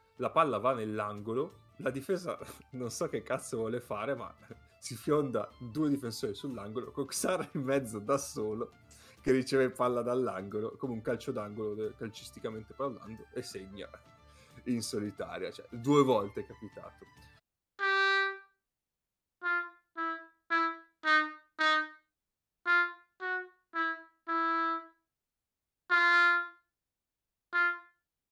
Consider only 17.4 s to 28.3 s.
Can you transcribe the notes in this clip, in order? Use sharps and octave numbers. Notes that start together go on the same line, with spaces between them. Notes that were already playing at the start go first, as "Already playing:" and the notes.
G4
F4
E4
E4
D#4
D#4
F4
F#4
E4
E4
F4
F4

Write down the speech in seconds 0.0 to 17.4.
la palla va nell'angolo, la difesa non so che cazzo vuole fare, ma si fionda due difensori sull'angolo, Coxar in mezzo da solo, che riceve palla dall'angolo, come un calcio d'angolo calcisticamente parlando, e segna in solitaria. Cioè, due volte è capitato.